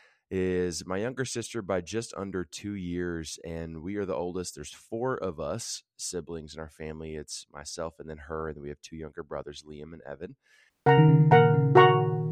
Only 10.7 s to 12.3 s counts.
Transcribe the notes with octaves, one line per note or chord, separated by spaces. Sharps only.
C#3 A#4 F#5 A#5
D#3
C#3
C#3
A#2 A#4 F#5 A#5
C#3
F#4 A#4 F#5 A#5 C#6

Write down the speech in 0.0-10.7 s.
is my younger sister by just under two years, and we are the oldest. There's four of us siblings in our family. It's myself and then her, and then we have two younger brothers, Liam and Evan.